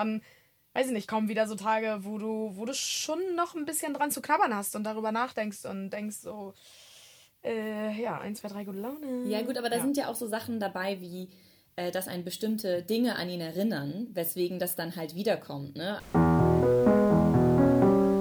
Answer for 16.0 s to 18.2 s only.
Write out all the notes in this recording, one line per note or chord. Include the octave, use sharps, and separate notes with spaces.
E2
B2
B3
G#3
E2
B2
C#4
G3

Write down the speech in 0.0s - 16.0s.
dann weiß ich nicht, kommen wieder so Tage, wo du, wo du schon noch ein bisschen dran zu knabbern hast und darüber nachdenkst und denkst so, äh, ja, eins, zwei, drei, gute Laune. Ja, gut, aber da ja. sind ja auch so Sachen dabei wie, äh, dass einen bestimmte Dinge an ihn erinnern, weswegen das dann halt wiederkommt, ne?